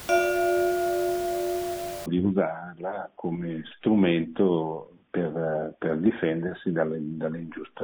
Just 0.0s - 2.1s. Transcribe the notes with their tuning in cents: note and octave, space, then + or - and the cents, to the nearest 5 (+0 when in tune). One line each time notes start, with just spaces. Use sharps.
F4 +40 D5 +0 F5 -40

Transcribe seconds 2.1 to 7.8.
di usarla come strumento per, per difendersi dalle, dall'ingiusto